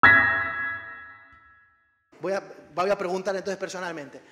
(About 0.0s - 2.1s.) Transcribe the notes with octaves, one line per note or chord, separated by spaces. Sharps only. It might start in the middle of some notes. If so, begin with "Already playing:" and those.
E6 G#6 A#6 B6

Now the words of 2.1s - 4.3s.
Voy a, preguntar entonces personalmente.